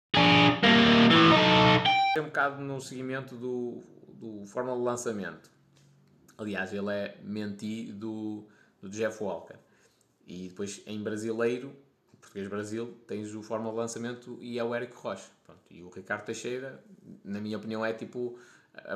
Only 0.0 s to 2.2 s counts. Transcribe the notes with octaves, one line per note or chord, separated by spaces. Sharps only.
D4 G#4
G3 A#3
A2 E3
D#4 A4
G5